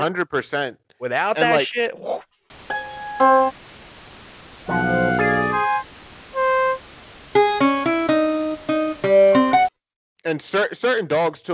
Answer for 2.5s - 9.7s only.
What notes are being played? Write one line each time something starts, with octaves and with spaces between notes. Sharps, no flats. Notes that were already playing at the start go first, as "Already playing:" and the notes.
G#5
C4
B1 F3 F5 F#5
G#4 D5
C5 G#5
C5
G#4
C#4
E4
D#4
D#4
G3
C4
F#5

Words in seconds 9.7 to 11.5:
And cer- certain dogs too.